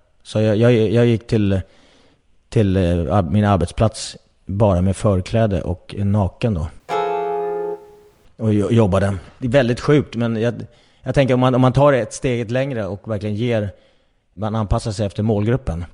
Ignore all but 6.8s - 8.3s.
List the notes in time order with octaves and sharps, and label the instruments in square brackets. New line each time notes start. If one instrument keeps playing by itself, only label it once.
[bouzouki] E3 F3 G#4 A4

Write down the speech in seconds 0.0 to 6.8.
Så jag, jag, jag gick till, till eh, min arbetsplats bara med förkläde och naken då.